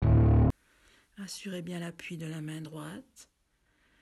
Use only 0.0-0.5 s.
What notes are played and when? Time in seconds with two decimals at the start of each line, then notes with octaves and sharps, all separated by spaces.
0.02 D1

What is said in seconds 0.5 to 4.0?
Assurez bien l'appui de la main droite.